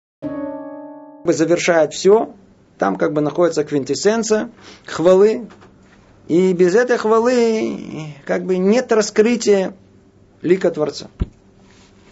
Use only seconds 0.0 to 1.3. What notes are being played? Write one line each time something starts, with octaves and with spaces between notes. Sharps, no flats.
C#4 D4 C#5 D#5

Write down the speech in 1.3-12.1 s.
бы завершает все. Там как бы находится квинтэссенция хвалы. И без этой хвалы как бы нет раскрытия лика Творца.